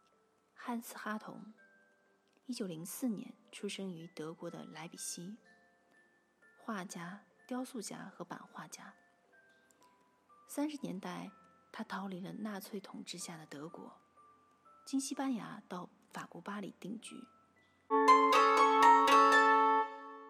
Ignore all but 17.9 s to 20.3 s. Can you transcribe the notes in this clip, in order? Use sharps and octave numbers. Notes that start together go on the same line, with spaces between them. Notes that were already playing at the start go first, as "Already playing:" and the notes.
Already playing: C#4 A4
C6
C#4 A4 D#6
C#6
A#5
C#4 A4
A5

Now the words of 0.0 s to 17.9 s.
汉斯·哈同，一九零四年出生于德国的莱比锡，画家、雕塑家和版画家。三十年代，他逃离了纳粹统治下的德国，经西班牙到法国巴黎定居。